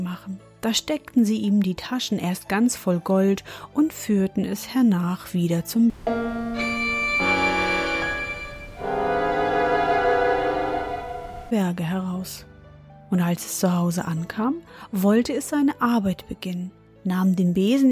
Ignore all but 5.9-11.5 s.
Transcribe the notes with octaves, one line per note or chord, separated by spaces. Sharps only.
A#3
D5 D7
F#2 E3 C#4
G#6
G2 C3 D#3 G#4 B4 F5 F#5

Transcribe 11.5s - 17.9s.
Berge heraus und als es zu Hause ankam, wollte es seine Arbeit beginnen, nahm den Besen